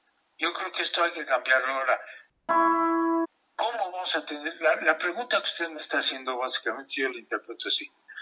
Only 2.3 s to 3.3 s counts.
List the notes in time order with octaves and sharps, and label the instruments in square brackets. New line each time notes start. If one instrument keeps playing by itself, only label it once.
[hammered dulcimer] E4 C#6